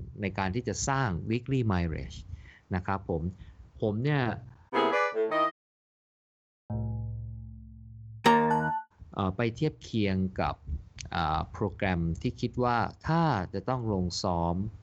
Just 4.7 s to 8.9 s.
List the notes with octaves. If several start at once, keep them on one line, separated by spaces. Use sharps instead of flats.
C3 A#3 B3 E4 G#4
G#4 B4 D5
A2
D#3 E4 D#5
C2 A2
D#2 A#3 A#5 A6
A5 F#6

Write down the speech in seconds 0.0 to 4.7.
ในการที่จะสร้าง weekly mileage นะครับผมผมเนี่ย